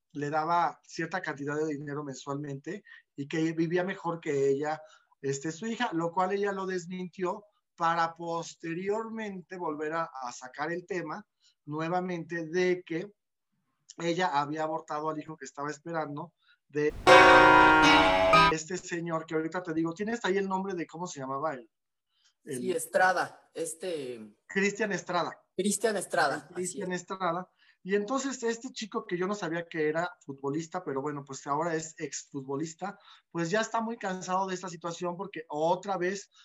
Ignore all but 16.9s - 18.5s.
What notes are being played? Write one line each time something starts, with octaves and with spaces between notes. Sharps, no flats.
B2 D#3 B3 F#4 C5 C#5
F#2 C#4 D4
E3 G3 D#6 D7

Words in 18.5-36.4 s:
este señor que ahorita te digo, tienes ahí el nombre de cómo se llamaba él. Sí, Estrada, este. Cristian Estrada. Cristian Estrada. Cristian Estrada. Y entonces este chico que yo no sabía que era futbolista, pero bueno, pues ahora es exfutbolista, pues ya está muy cansado de esta situación porque otra vez,